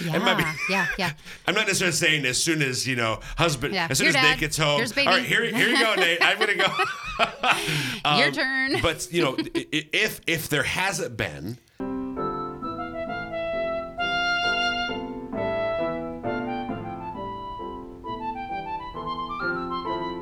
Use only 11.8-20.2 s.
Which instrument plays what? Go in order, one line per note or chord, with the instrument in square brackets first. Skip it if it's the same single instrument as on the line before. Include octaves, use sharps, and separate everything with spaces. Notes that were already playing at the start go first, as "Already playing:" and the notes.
Already playing: [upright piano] C3 G3 C4
[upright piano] D3 G3 C4 F4 A4 [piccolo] E6
[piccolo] E6
[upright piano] A2 E3 B3 E4 [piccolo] E6
[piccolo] F5
E5
[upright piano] A2 E3 A3 E4 [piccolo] F5
[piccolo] E5
[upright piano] F3 A3 C4 G4
[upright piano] E3 G3 C4 [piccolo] F5
[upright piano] B2 G3 B3 E4 A4
C3 G3 B3 F4 A4
[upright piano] A2 G3 D4 A4 [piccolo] E5
[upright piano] E3 B3 E4
[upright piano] B2 A3 D4 F4 A4 [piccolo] F5
[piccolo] G5
[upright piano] A2 F3 C4 F4 [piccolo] F5
[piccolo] G5
A5
[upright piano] A2 G3 D4 [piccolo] B5
[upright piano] G3 C4 F4 A4
[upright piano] B2 A3 E4 A4 [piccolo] B5
[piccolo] A5
G5
[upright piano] E3 G3 D4 [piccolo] G5
[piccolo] A5
B5
[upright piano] E3 B3 E4 A4 [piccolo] C6
[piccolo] C6
C6
D6
[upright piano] F3 C4 G4 [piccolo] F6
[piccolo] E6
C6
[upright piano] F3 C4 E4 A4 [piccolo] B5
[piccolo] B5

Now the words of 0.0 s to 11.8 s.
Yeah, And maybe- yeah, yeah. I'm not necessarily saying as soon as you know husband Yeah. as soon Here, as Dad. Nate gets home. All right, here here you go, Nate. I'm gonna go. Your turn. Um, But you know, if if there hasn't been